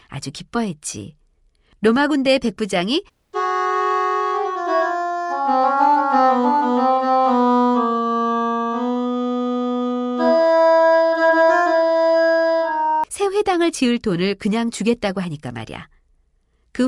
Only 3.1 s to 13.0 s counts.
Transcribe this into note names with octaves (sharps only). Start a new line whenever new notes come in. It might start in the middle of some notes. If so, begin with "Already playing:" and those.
F#4 G#4
G4
F#4
F4
E4 F#4
F4
C#4
C4
C#4
D4
C#4
C4
B3
D4
B3
C4
C4
B3
A#3
B3
E4
E4
E4
F4
E4
D#4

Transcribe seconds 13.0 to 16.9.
새 회당을 지을 돈을 그냥 주겠다고 하니까 말이야. 그